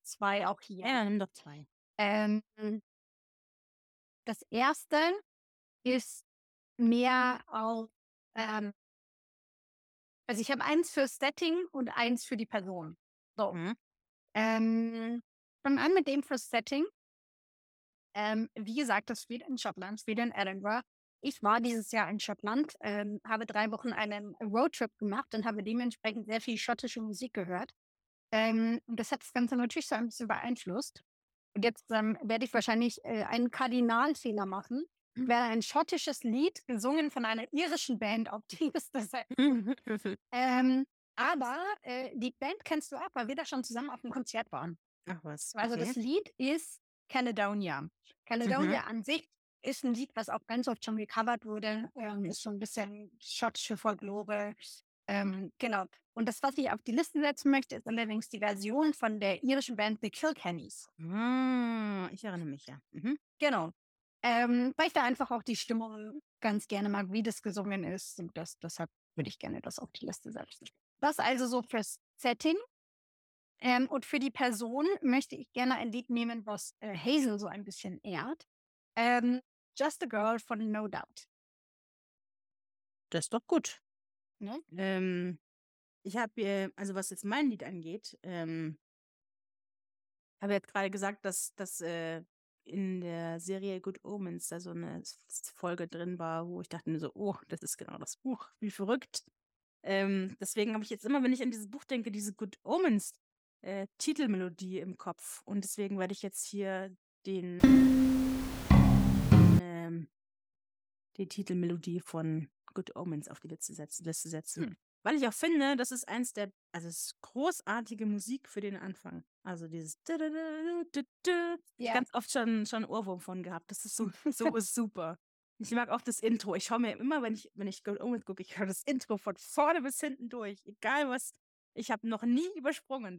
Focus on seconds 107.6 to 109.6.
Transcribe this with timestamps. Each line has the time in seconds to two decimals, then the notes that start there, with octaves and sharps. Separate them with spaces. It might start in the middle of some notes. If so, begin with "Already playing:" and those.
107.64 C4
108.70 E1 C2
109.31 G#2 C3 F3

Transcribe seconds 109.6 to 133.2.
ähm, die Titelmelodie von Good Omens auf die Liste setzen. Liste setzen. Hm. Weil ich auch finde, das ist eins der, also es ist großartige Musik für den Anfang. Also dieses Ja. ganz oft schon schon Ohrwurm von gehabt. Das ist so so ist super. Ich mag auch das Intro. Ich schaue mir immer, wenn ich wenn ich Good Omens gucke, ich höre das Intro von vorne bis hinten durch, egal was. Ich habe noch nie übersprungen